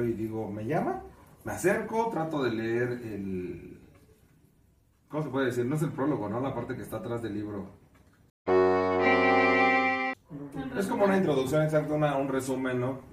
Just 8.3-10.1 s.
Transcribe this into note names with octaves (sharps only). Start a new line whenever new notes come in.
F#2 F#4
C4 G4